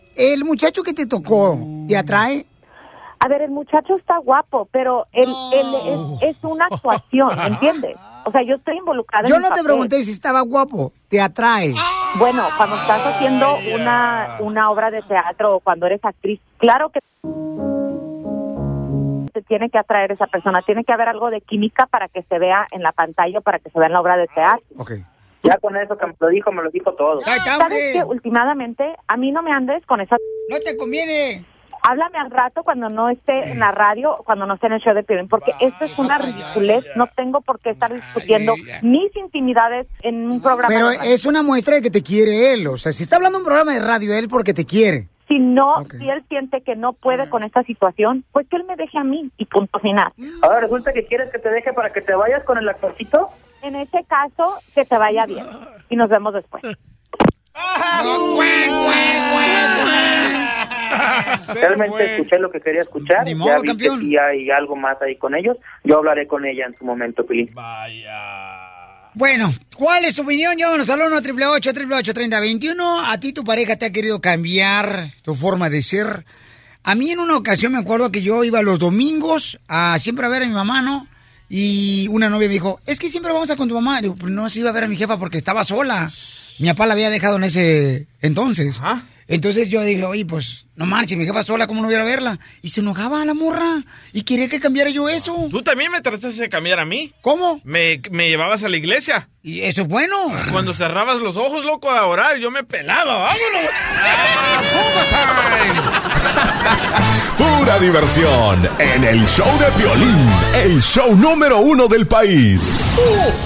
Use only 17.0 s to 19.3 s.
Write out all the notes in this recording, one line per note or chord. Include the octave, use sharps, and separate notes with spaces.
D#3
G#3 C#4
D#3
G#3 C#4
C#2
C#3 G#3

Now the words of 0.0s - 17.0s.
¿El muchacho que te tocó te atrae? A ver, el muchacho está guapo, pero él, él es, es una actuación, ¿entiendes? O sea, yo estoy involucrada Yo en no te papel. pregunté si estaba guapo, te atrae. Bueno, cuando estás haciendo una, una obra de teatro o cuando eres actriz, claro que